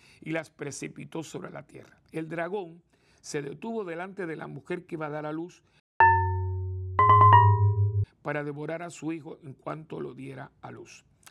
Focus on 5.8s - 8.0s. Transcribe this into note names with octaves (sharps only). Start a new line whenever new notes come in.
F#2
G#2
G#2
G#2
G2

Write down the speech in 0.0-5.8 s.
y las precipitó sobre la tierra. El dragón se detuvo delante de la mujer que iba a dar a luz